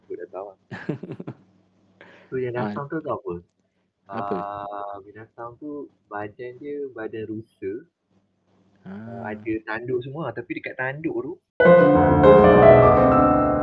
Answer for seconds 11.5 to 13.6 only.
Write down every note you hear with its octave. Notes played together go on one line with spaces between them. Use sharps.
B4
F3 C5
D3
D2
D2
G#3 C5
B1
D5
B2
E5
B2
D2 D6
C4
D3 E6